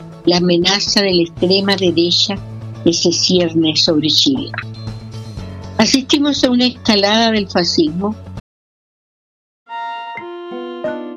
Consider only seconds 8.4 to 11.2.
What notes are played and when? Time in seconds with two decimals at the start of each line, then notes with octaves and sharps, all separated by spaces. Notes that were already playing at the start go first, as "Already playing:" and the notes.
9.69 F5 A#5
10.17 F4 C7
10.51 B3 F#5
10.84 B3 D4 D#4 D#5 F#6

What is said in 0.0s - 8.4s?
la amenaza de la extrema derecha que se cierne sobre Chile. Asistimos a una escalada del fascismo